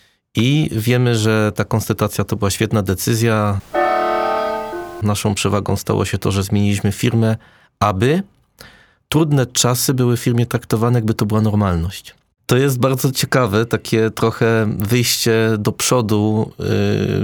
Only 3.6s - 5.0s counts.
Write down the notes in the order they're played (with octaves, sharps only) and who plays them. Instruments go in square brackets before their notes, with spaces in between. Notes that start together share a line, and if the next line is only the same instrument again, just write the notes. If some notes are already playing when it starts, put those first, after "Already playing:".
[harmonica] A3 D#4 E5 [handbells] F4 D5 F#5
[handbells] G5
F4